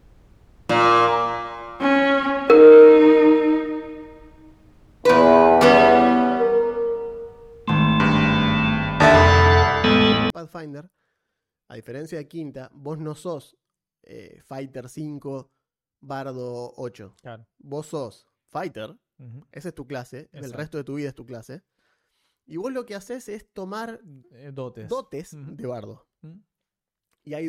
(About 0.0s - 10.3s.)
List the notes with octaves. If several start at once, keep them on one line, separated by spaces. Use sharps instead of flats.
A#2
C#4
D#4 A#4
E2 A#2 B4
G3 B3 C#4
A#4
G#1 A3 C6
G2
D#2 D3 D5 E5 A5 D#6 A6
C2 F2 A4 F#5 B5
A1 G#3 B3 A4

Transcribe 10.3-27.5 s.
Pathfinder, a diferencia de Quinta, vos no sos eh, Fighter 5, Bardo 8. Claro. Vos sos Fighter, esa es tu clase, el resto de tu vida es tu clase. Y vos lo que haces es tomar Eh, dotes. dotes de bardo. ¿Mm? Y hay